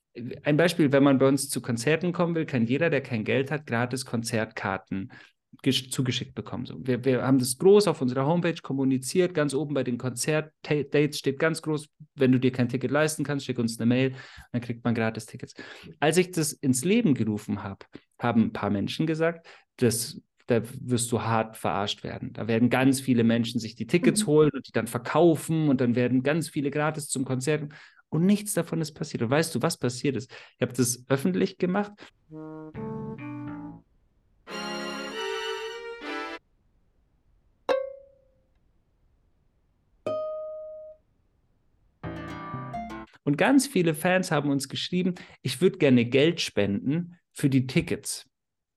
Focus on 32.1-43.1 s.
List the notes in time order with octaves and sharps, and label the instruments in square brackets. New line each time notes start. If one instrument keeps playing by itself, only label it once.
[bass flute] D#3
[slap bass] D1 C2 D3 [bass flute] A3
[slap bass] B2 [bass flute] D4
[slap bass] A1
[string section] F3 G#3 C#4 F6
G4 A4 A#5 F#6
A#4
D4 E4 G4 A4 B4
[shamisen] C5 C#5
[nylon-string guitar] D#5
[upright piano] A1 E3 [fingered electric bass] D#2 A2
[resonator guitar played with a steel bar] D4
G3 D4
[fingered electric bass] C3 B3
[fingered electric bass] B1 A3 [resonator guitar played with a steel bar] F5
[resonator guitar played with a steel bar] A2 C3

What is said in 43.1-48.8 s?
und ganz viele Fans haben uns geschrieben, ich würde gerne Geld spenden für die Tickets.